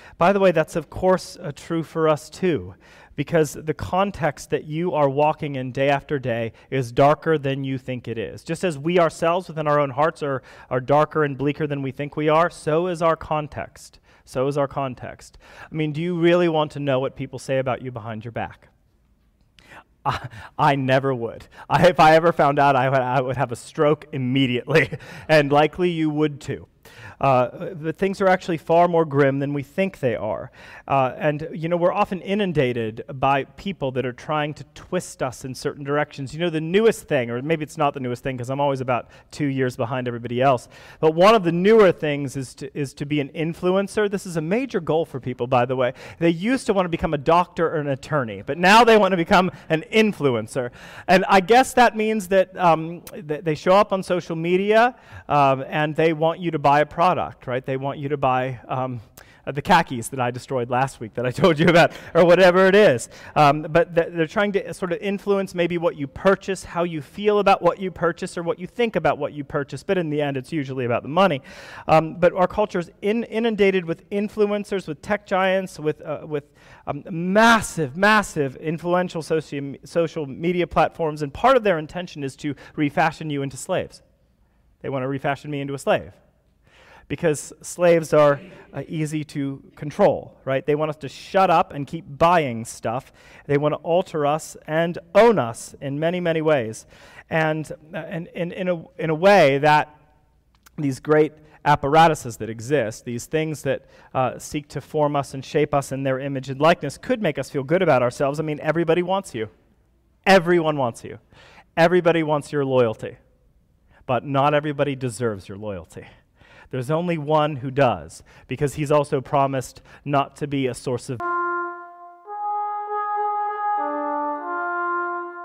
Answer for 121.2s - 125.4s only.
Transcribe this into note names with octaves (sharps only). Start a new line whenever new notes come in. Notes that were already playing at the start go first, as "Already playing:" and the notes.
Already playing: F4
G#4
G#4
G#4
G#4
D4
F4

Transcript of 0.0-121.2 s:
By the way, that's of course uh, true for us too, because the context that you are walking in day after day is darker than you think it is. Just as we ourselves within our own hearts are, are darker and bleaker than we think we are, so is our context. So is our context. I mean, do you really want to know what people say about you behind your back? I, I never would. I, if I ever found out, I would, I would have a stroke immediately, and likely you would too. Uh, but things are actually far more grim than we think they are. Uh, and, you know, we're often inundated by people that are trying to twist us in certain directions. You know, the newest thing, or maybe it's not the newest thing because I'm always about two years behind everybody else, but one of the newer things is to, is to be an influencer. This is a major goal for people, by the way. They used to want to become a doctor or an attorney, but now they want to become an influencer. And I guess that means that, um, that they show up on social media um, and they want you to buy a product, right? They want you to buy um, uh, the khakis that I destroyed last week that I told you about, or whatever it is. Um, but th- they're trying to sort of influence maybe what you purchase, how you feel about what you purchase, or what you think about what you purchase. But in the end, it's usually about the money. Um, but our culture is in- inundated with influencers, with tech giants, with, uh, with um, massive, massive influential soci- social media platforms. And part of their intention is to refashion you into slaves. They want to refashion me into a slave because slaves are uh, easy to control, right? They want us to shut up and keep buying stuff. They want to alter us and own us in many, many ways. And, uh, and, and in, a, in a way that these great apparatuses that exist, these things that uh, seek to form us and shape us in their image and likeness, could make us feel good about ourselves. I mean, everybody wants you. Everyone wants you. Everybody wants your loyalty. But not everybody deserves your loyalty. There's only one who does, because he's also promised not to be a source of